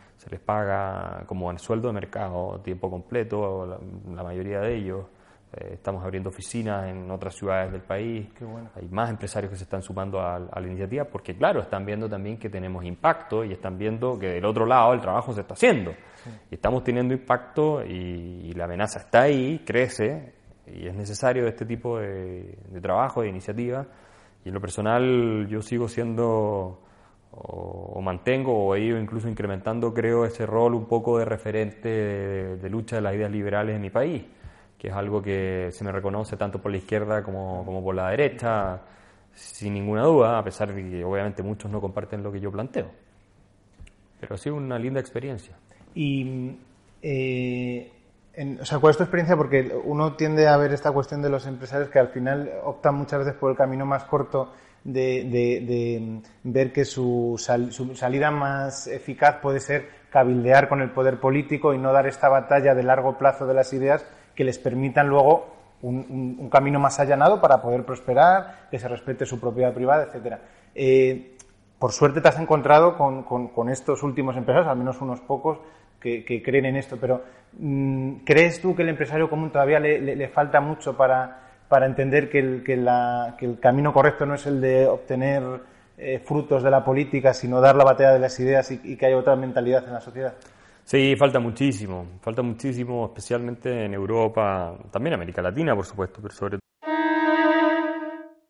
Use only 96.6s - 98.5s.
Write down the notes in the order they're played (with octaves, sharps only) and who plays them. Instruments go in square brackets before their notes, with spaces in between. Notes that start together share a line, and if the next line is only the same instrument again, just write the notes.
[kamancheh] D#4 E4